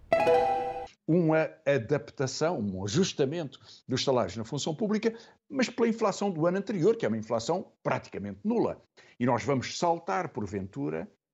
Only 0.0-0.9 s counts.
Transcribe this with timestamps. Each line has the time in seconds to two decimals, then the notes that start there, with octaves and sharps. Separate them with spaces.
0.13 E5
0.20 G#5
0.27 B4
0.34 G5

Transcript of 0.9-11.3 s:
uma adaptação, um ajustamento dos salários na função pública, mas pela inflação do ano anterior, que é uma inflação praticamente nula. E nós vamos saltar, porventura,